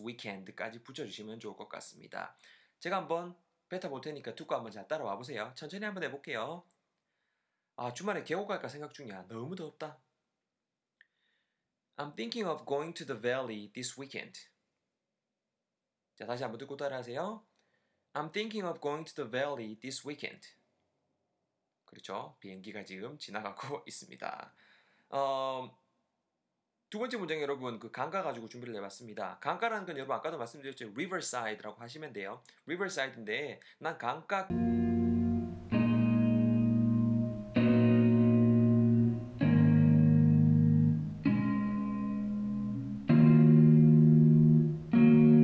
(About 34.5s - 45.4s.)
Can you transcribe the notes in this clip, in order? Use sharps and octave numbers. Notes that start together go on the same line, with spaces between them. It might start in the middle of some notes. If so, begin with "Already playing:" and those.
Already playing: F#2 F3 A#3 F4
A#2 G#3 D#4
A#2 F#3 B3 D#4
G#2 D#3 A#3 C#4
B2 G#3 C#4
D#3 F#3 A#3 F4
D#3 F#3 A#3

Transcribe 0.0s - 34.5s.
weekend까지 붙여주시면 좋을 것 같습니다. 제가 한번 뱉어볼 테니까 듣고 한번 잘 따라와 보세요. 천천히 한번 해볼게요. 아, 주말에 계곡 갈까 생각 중이야. 너무 덥다. I'm thinking of going to the valley this weekend. 자, 다시 한번 듣고 따라하세요. I'm thinking of going to the valley this weekend. 그렇죠. 비행기가 지금 지나가고 있습니다. 어, 두 번째 문장 여러분 그 강가 가지고 준비를 해봤습니다. 강가라는 건 여러분 아까도 말씀드렸죠. riverside라고 하시면 돼요. riverside인데 난 강가